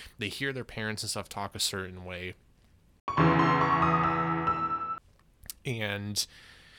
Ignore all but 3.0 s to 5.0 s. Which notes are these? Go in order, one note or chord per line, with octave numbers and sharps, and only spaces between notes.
C#6
E2 C#3 E3 C6
C6
C#6
D#6
E6
E6